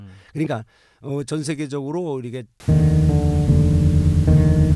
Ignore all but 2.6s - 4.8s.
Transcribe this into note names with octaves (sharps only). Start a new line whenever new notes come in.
F1 D#2 D3 D#3
D3
F1 D#2 D3
F1 D#2 D3 D#3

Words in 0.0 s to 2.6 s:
음. 그러니까 어, 전 세계적으로 우리가